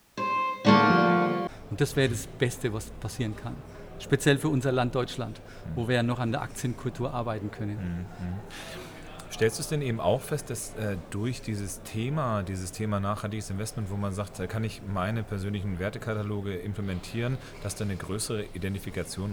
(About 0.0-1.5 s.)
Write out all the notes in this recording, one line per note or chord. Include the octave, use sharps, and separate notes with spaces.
C5
D3 A3 A#3
F3 G3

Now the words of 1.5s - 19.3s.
Und das wäre das Beste, was passieren kann. Speziell für unser Land Deutschland, wo wir ja noch an der Aktienkultur arbeiten können. Mhm. Stellst du es denn eben auch fest, dass äh, durch dieses Thema, dieses Thema nachhaltiges Investment, wo man sagt, kann ich meine persönlichen Wertekataloge implementieren, dass da eine größere Identifikation